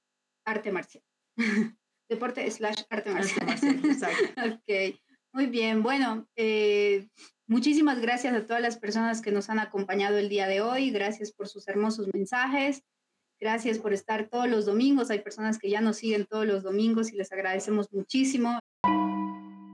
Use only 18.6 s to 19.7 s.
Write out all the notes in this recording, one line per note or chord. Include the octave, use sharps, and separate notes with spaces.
G3 D#4 B5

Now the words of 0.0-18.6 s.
Arte marcial. deporte slash arte marcial. ok, muy bien. Bueno, eh, muchísimas gracias a todas las personas que nos han acompañado el día de hoy. Gracias por sus hermosos mensajes. Gracias por estar todos los domingos. Hay personas que ya nos siguen todos los domingos y les agradecemos muchísimo.